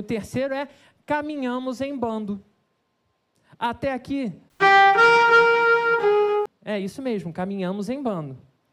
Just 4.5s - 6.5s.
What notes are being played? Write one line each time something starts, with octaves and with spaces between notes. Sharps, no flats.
G4
A#4
A#4
G#4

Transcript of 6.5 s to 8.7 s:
é isso mesmo, caminhamos em bando.